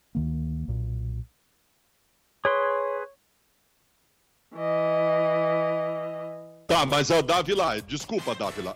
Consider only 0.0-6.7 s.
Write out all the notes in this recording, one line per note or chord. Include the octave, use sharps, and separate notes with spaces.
D2 D#3 A#3
B1 A#2
G#4 B4 C#5 C6
E3 D#5